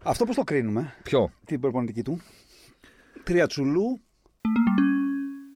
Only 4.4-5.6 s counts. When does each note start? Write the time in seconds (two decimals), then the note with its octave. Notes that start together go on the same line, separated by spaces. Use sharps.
4.45 A3
4.56 A#3
4.67 G3
4.78 C#4